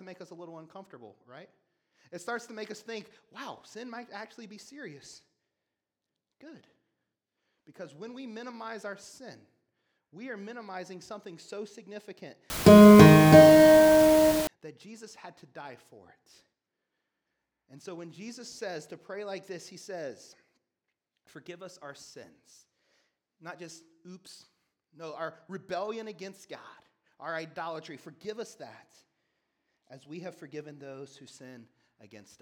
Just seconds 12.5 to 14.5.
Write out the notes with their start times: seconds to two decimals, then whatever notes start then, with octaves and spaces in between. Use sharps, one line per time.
12.66 G#3
12.99 D#3
13.32 D#4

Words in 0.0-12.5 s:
make us a little uncomfortable, right? It starts to make us think, wow, sin might actually be serious. Good. Because when we minimize our sin, we are minimizing something so significant